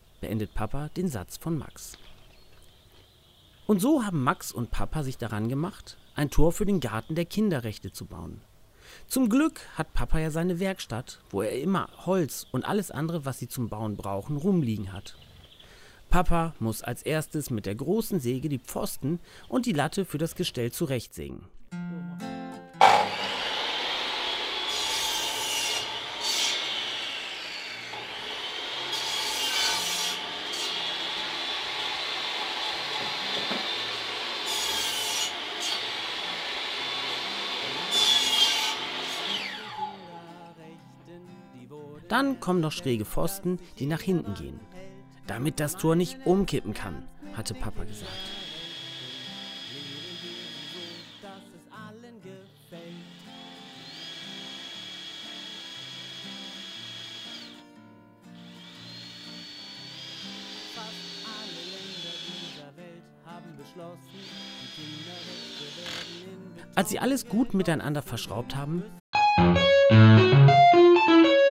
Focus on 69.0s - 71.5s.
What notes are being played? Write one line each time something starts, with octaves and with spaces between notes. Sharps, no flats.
G#5
F2
C#5
A2
F#4
C#3
F5
F4
A5
E4
C#5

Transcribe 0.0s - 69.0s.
beendet Papa den Satz von Max. Und so haben Max und Papa sich daran gemacht, ein Tor für den Garten der Kinderrechte zu bauen. Zum Glück hat Papa ja seine Werkstatt, wo er immer Holz und alles andere, was sie zum Bauen brauchen, rumliegen hat. Papa muss als erstes mit der großen Säge die Pfosten und die Latte für das Gestell zurechtsägen. Dann kommen noch schräge Pfosten, die nach hinten gehen. Damit das Tor nicht umkippen kann, hatte Papa gesagt. Fast alle Länder dieser Welt haben beschlossen, Als sie alles gut miteinander verschraubt haben,